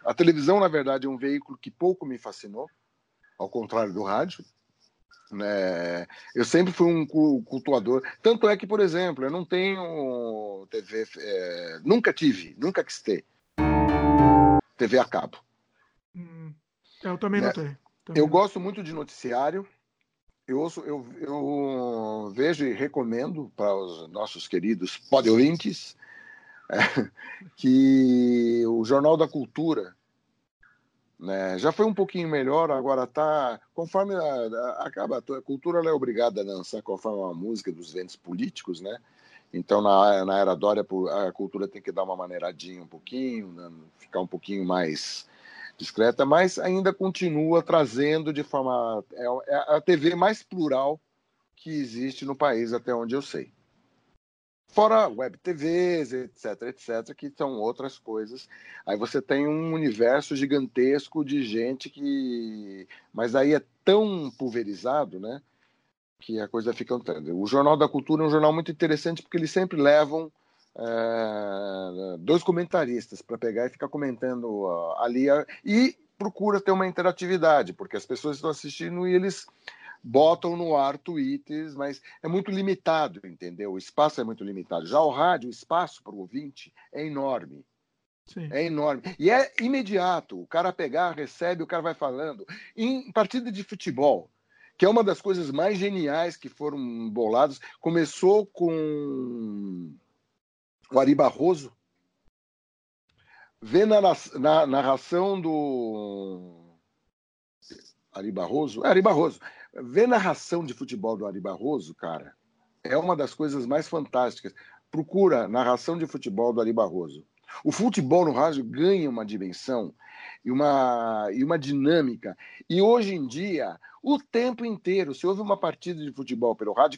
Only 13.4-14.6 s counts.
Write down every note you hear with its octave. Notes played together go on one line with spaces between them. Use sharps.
D2 D#4
D2 D4
C3 C4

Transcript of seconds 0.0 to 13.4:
A televisão, na verdade, é um veículo que pouco me fascinou, ao contrário do rádio. Né? Eu sempre fui um cultuador. Tanto é que, por exemplo, eu não tenho TV, é, nunca tive, nunca quis ter